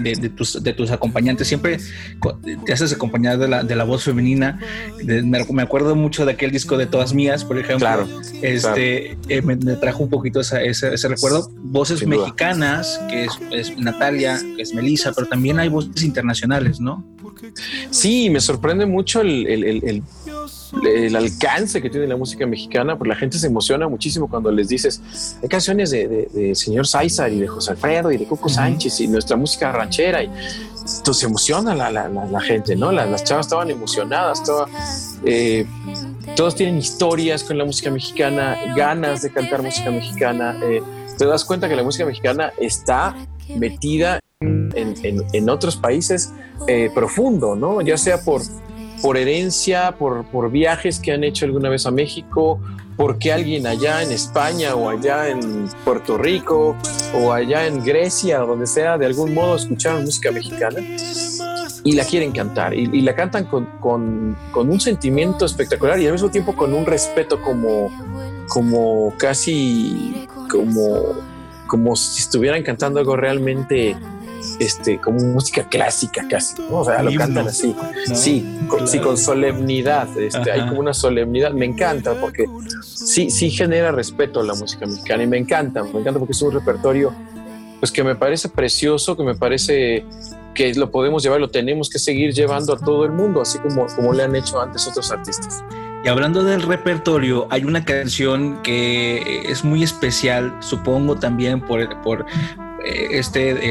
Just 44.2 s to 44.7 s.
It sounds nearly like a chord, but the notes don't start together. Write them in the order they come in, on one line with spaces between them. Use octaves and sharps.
D#3 G#2 F3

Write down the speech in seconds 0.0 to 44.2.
de- de tus, de tus acompañantes, siempre te haces acompañar de la, de la voz femenina. Me, acuerdo mucho de aquel disco de Todas Mías, por ejemplo. Claro, Este eh, me, me trajo un poquito esa- ese, ese recuerdo. Voces Sin duda. mexicanas, que es, es Natalia, que es Melissa, pero también hay voces internacionales, ¿no? Sí, me sorprende mucho el, el- el- el- el alcance que tiene la música mexicana, porque la gente se emociona muchísimo cuando les dices, hay canciones de, de- de señor Sáizar y de José Alfredo y de Coco Sánchez y nuestra música ranchera y entonces se emociona la, la- la- la gente, ¿no? Las, las chavas estaban emocionadas, estaba, eh, todos tienen historias con la música mexicana, ganas de cantar música mexicana. eh, te das cuenta que la música mexicana está metida